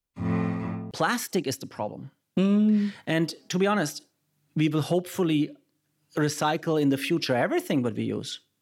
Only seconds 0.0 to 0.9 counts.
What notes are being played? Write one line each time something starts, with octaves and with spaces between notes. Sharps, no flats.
F2 A2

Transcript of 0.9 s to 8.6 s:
Plastic is the problem. Mm. And to be honest, we will hopefully recycle in the future everything that we use.